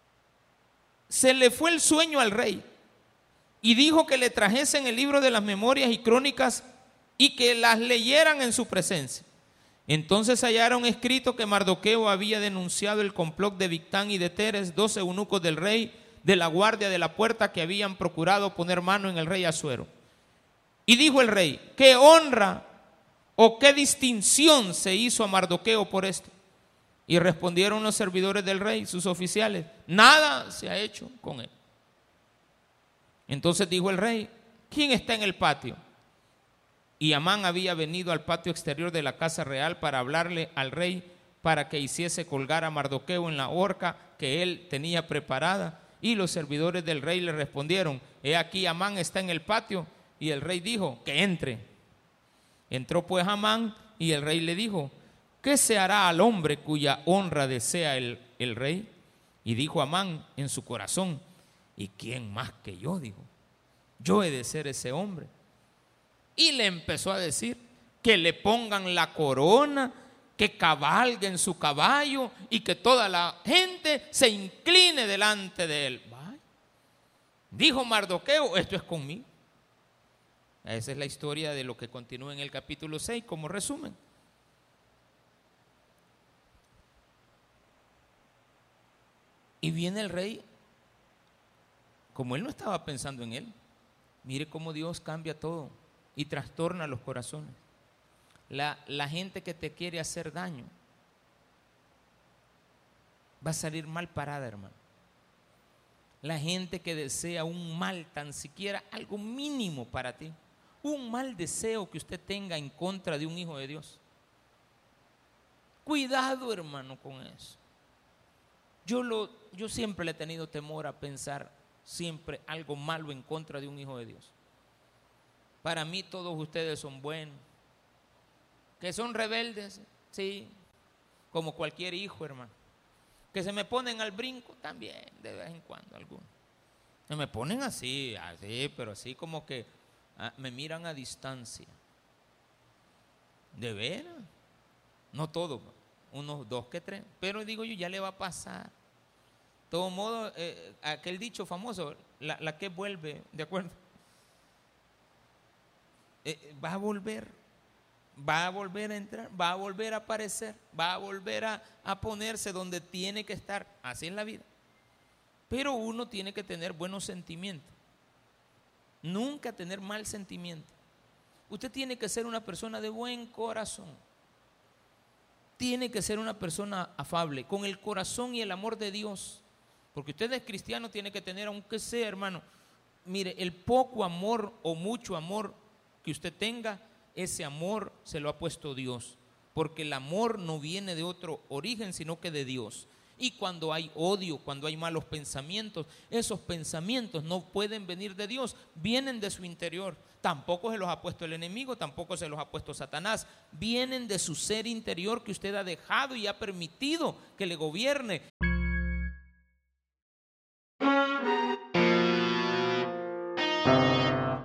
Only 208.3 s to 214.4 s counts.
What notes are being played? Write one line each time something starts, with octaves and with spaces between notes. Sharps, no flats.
C2 F3 G#6 C#7
C#4
B3 G4 G#4 A#5
B2 F3 A#3
D#4
G1 C3 E5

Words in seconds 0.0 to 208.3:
se le fue el sueño al rey y dijo que le trajesen el libro de las memorias y crónicas y que las leyeran en su presencia. Entonces hallaron escrito que Mardoqueo había denunciado el complot de Victán y de Teres, dos eunucos del rey, de la guardia de la puerta que habían procurado poner mano en el rey Azuero. Y dijo el rey, ¿qué honra o qué distinción se hizo a Mardoqueo por esto? Y respondieron los servidores del rey, sus oficiales, nada se ha hecho con él. Entonces dijo el rey, ¿quién está en el patio? Y Amán había venido al patio exterior de la casa real para hablarle al rey para que hiciese colgar a Mardoqueo en la horca que él tenía preparada. Y los servidores del rey le respondieron, he aquí Amán está en el patio. Y el rey dijo, que entre. Entró pues Amán y el rey le dijo, ¿qué se hará al hombre cuya honra desea el, el rey? Y dijo Amán en su corazón, ¿y quién más que yo? Dijo, yo he de ser ese hombre. Y le empezó a decir que le pongan la corona, que cabalgue en su caballo y que toda la gente se incline delante de él. Dijo Mardoqueo, esto es conmigo. Esa es la historia de lo que continúa en el capítulo 6 como resumen. Y viene el rey, como él no estaba pensando en él, mire cómo Dios cambia todo y trastorna los corazones. La, la gente que te quiere hacer daño va a salir mal parada, hermano. La gente que desea un mal, tan siquiera algo mínimo para ti, un mal deseo que usted tenga en contra de un hijo de Dios. Cuidado, hermano, con eso. Yo, lo, yo siempre le he tenido temor a pensar siempre algo malo en contra de un hijo de Dios. Para mí todos ustedes son buenos. Que son rebeldes, sí, como cualquier hijo, hermano. Que se me ponen al brinco también, de vez en cuando algunos. Se me ponen así, así, pero así como que Ah, me miran a distancia. De veras. No todos, unos dos que tres. Pero digo yo, ya le va a pasar. De todo modo, eh, aquel dicho famoso, la, que vuelve, ¿de acuerdo? Eh, va a volver, va a volver a entrar, va a volver a aparecer, va a volver a, a ponerse donde tiene que estar. Así es la vida. Pero uno tiene que tener buenos sentimientos. Nunca tener mal sentimiento. Usted tiene que ser una persona de buen corazón. Tiene que ser una persona afable, con el corazón y el amor de Dios. Porque usted es cristiano, tiene que tener, aunque sea, hermano, mire, el poco amor o mucho amor que usted tenga, ese amor se lo ha puesto Dios. Porque el amor no viene de otro origen, sino que de Dios. Y cuando hay odio, cuando hay malos pensamientos, esos pensamientos no pueden venir de Dios, vienen de su interior. Tampoco se los ha puesto el enemigo, tampoco se los ha puesto Satanás. Vienen de su ser interior que usted ha dejado y ha permitido que le gobierne